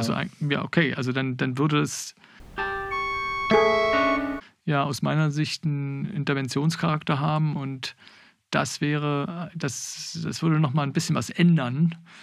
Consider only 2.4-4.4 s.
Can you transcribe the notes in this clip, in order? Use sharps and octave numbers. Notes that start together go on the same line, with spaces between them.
G4 A5
C#6
A3 G#4 E5
C#4 D4 D#5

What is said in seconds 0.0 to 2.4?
Also, ja, okay. Also dann, dann würde es